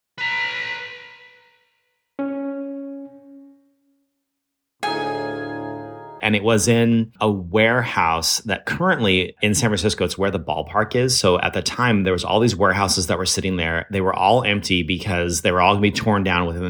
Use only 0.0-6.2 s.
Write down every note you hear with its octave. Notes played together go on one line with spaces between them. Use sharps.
B4 A#5
C#4
D2 A2 D#4 G#4 F5 G#5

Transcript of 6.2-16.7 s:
And it was in a warehouse that currently in San Francisco, it's where the ballpark is. So at the time, there was all these warehouses that were sitting there. They were all empty because they were all going to be torn down within the